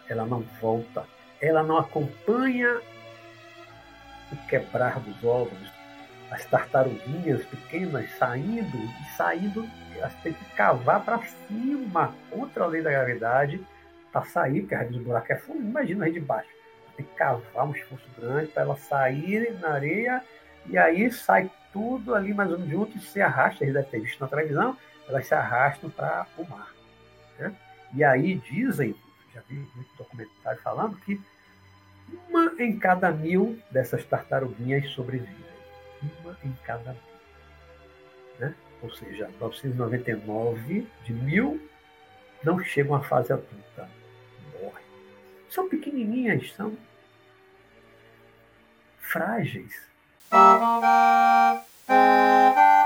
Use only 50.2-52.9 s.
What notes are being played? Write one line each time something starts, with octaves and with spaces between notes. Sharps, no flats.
G3 A#3 E5 E6
A#3
A#3 A#4 G5
G#3 C4 G5
D4 G5